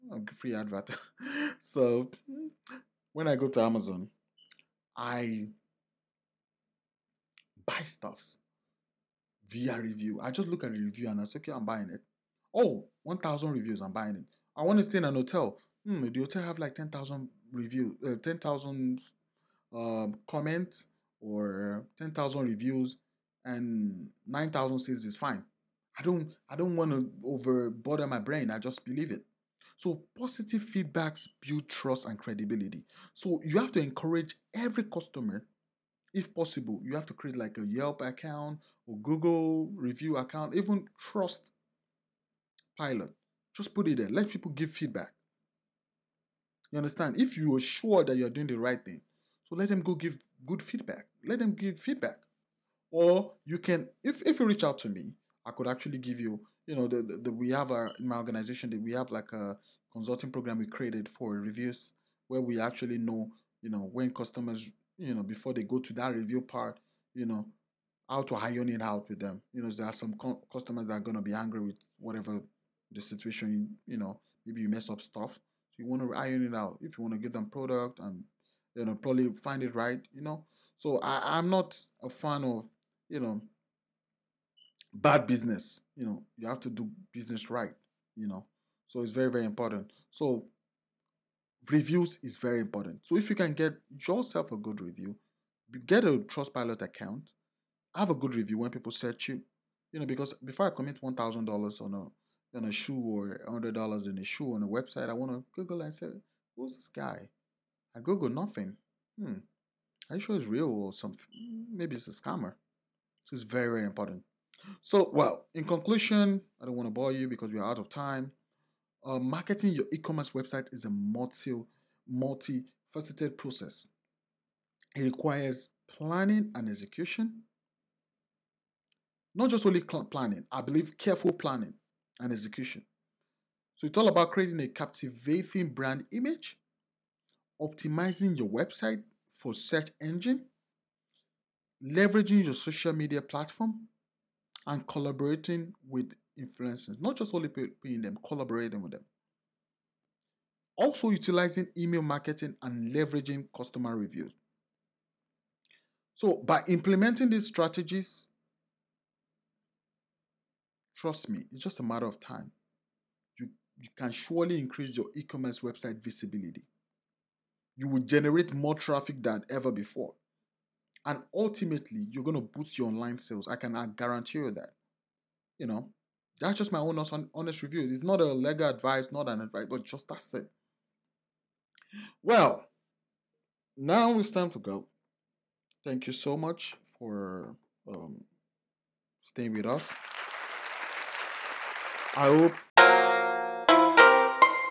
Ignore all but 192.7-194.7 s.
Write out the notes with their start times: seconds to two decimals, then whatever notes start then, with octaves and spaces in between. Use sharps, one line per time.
192.77 F3 F#3 A#3
193.69 F3 E4
193.97 C4 G4 A#4
194.42 C6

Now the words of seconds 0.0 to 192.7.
free advert. so when I go to Amazon, I buy stuffs via review. I just look at the review and I say, okay, I'm buying it. Oh, 1,000 reviews, I'm buying it. I want to stay in an hotel. Hmm, the hotel have like 10,000 reviews, uh, 10,000 um, comments or 10,000 reviews and 9,000 says it's fine. I don't I don't want to over bother my brain. I just believe it. So positive feedbacks build trust and credibility. So you have to encourage every customer if possible, you have to create like a Yelp account or Google review account, even Trust Pilot. Just put it there. Let people give feedback. You understand? If you are sure that you're doing the right thing, so let them go give good feedback. Let them give feedback. Or you can, if, if you reach out to me, I could actually give you, you know, the, the, the we have a, in my organization that we have like a consulting program we created for reviews where we actually know, you know, when customers you know, before they go to that review part, you know, how to iron it out with them. You know, there are some co- customers that are going to be angry with whatever the situation, you, you know, maybe you mess up stuff. So you want to iron it out. If you want to give them product and, you know, probably find it right, you know. So I, I'm not a fan of, you know, bad business. You know, you have to do business right, you know. So it's very, very important. So reviews is very important. So if you can get yourself a good review, get a Trustpilot account, have a good review when people search you. You know, because before I commit one thousand dollars on a on a shoe or hundred dollars in a shoe on a website, I want to Google and say, "Who's this guy?" I Google nothing. Hmm. Are you sure it's real or something? Maybe it's a scammer. So it's very very important. So well, in conclusion, I don't want to bore you because we're out of time. Uh, marketing your e-commerce website is a multi multi-faceted process. It requires planning and execution. Not just only planning, I believe careful planning and execution. So it's all about creating a captivating brand image, optimizing your website for search engine, leveraging your social media platform, and collaborating with influencers, not just only paying them, collaborating with them. Also, utilizing email marketing and leveraging customer reviews. So, by implementing these strategies, trust me, it's just a matter of time. You, you can surely increase your e commerce website visibility. You will generate more traffic than ever before. And ultimately, you're going to boost your online sales. I can guarantee you that. You know, that's just my own honest review. It's not a legal advice, not an advice, but just that's it. Well, now it's time to go. Thank you so much for um, staying with us. I hope